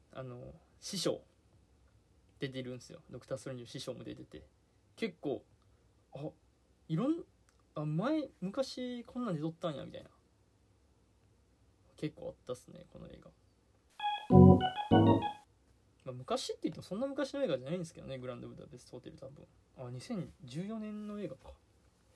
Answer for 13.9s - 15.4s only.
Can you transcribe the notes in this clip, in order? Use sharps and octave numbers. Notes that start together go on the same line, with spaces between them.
G#5
F#2 C#3 F#3 B3
F#5
G#5
G#2 E3 A#3 C#4 F#5
A#5
G#5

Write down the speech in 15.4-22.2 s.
まあ、昔って言ってもそんな昔の映画じゃないんですけどねグランドブダペストホテル多分。あ2014年の映画か。